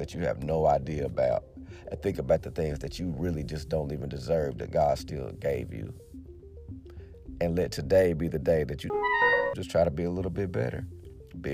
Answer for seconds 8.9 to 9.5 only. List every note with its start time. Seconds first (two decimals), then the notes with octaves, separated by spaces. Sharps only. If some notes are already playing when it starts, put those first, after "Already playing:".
Already playing: G#4
9.02 B5
9.12 A#5
9.22 B4
9.33 C#5